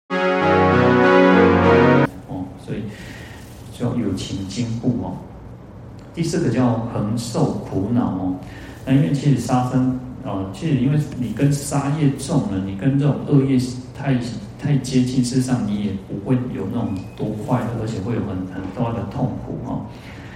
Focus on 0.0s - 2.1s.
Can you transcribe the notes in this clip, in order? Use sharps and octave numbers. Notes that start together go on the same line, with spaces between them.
F#3 C#4 G#4
F#2 D#3 F#3 C#4
B2 F#3 B3 F#4
F#3 C#4 G#4 B4
F#2 F3 A#3
C#3 F#3 B3 D#4 A#4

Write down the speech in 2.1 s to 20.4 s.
哦，所以叫友情金布哦。第四个叫恒受苦恼哦，那因为其实杀生哦，其实因为你跟杀业重了，你跟这种恶业太。太接近，事实上你也不会有那种多快乐，而且会有很很多的痛苦哦。